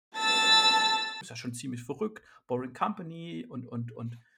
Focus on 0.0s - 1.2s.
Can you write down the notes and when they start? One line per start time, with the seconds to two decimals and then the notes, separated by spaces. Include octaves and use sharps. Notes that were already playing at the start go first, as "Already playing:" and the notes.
0.18 A5 E6 A6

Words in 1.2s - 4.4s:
Ist ja schon ziemlich verrückt. Boring Company und, und, und